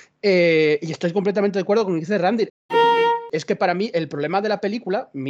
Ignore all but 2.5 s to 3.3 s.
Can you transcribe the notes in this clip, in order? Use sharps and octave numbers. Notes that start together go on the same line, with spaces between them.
A#4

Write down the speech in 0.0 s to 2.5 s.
Eh, y estoy completamente de acuerdo con lo que dice Randir.